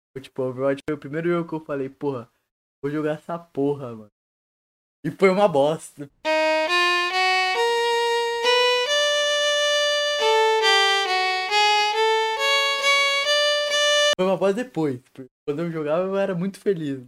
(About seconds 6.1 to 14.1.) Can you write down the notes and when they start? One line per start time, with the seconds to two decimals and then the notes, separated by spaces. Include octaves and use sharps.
6.25 D#4
6.69 F4
7.12 F#4
7.56 A#4
8.43 B4
8.87 D5
10.19 A4
10.63 G4
11.07 F#4
11.50 G#4
11.94 A4
12.38 C#5
12.82 C#5
13.26 D5
13.70 D5